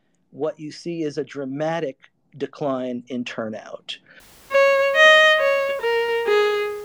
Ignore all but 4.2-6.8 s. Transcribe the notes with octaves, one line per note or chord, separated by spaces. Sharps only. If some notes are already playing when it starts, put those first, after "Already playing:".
C#5
D#5
C#5
A#4
G#4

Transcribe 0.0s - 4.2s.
what you see is a dramatic decline in turnout